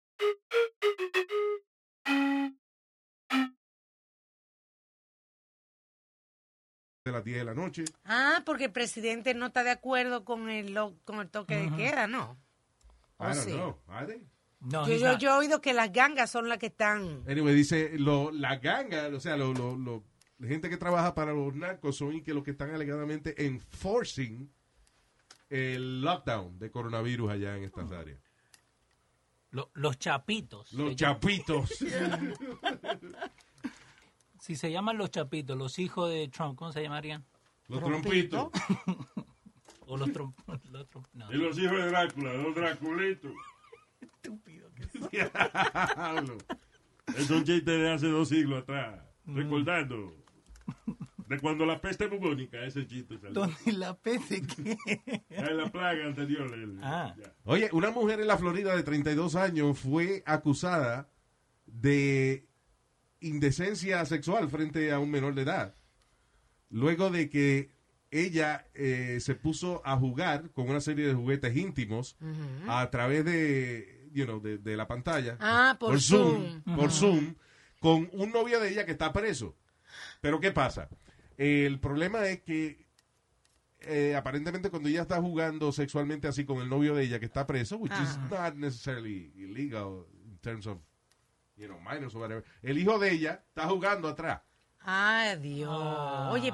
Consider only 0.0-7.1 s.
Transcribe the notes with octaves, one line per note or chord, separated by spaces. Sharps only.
G#4
A#4
G#4
F#4
F#4
G#4
C#4
C4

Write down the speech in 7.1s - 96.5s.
de las 10 de la noche. Ah, porque el presidente no está de acuerdo con el, lo- con el toque de queda, ¿no? I Oh, don't sí. know. Are they? No, Yo, yo, he oído que las gangas son las que están... Anyway, dice, lo, la ganga, o sea, lo, lo, lo- la gente que trabaja para los narcos son y que los que están alegadamente enforcing el lockdown de coronavirus allá en estas áreas. Lo- los chapitos. Los chapitos. Si se llaman los chapitos, los hijos de Trump, ¿cómo se llamarían? los trompitos. O los trom... los trom- no. Y los hijos de Drácula, los Draculitos. Diablo. Es un chiste de hace dos siglos atrás. Recordando. De cuando la peste bubónica, ese chiste salió. ¿Dónde la peste que? En la plaga anterior. el- Ah. Oye, una mujer en la Florida de 32 años fue acusada de indecencia sexual frente a un menor de edad. Luego de que ella eh, se puso a jugar con una serie de juguetes íntimos a través de, you know, de, de la pantalla. Ah, por Zoom. Por Zoom, con un novio de ella que está preso. Pero ¿qué pasa? El problema es que eh, aparentemente cuando ella está jugando sexualmente así con el novio de ella que está preso, which is not necessarily illegal in terms of, you know, minors or whatever, el hijo de ella está jugando atrás. Ay, Dios. Oye,